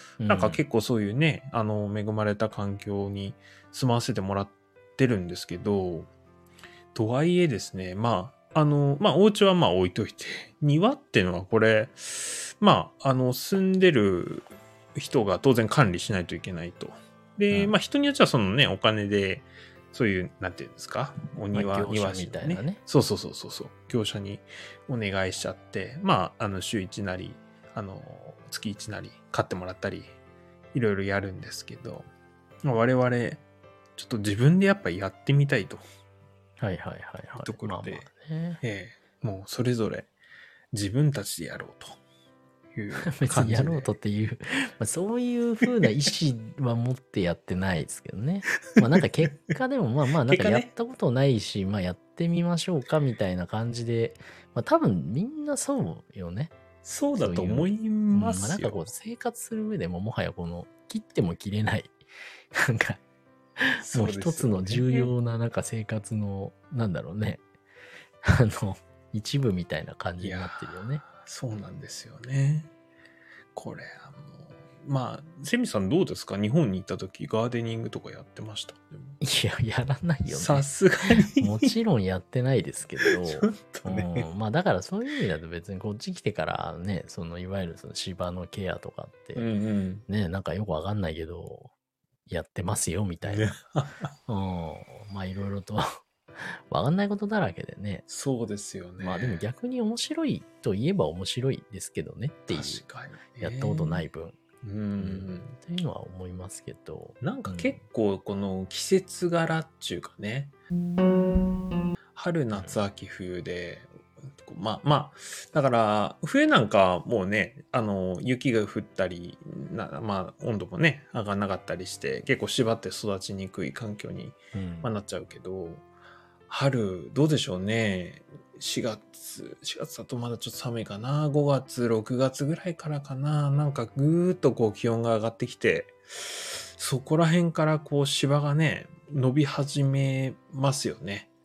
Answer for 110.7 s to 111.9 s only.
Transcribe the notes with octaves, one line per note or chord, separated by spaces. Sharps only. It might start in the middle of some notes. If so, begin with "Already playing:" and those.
Already playing: F3
F#3
F#3
F3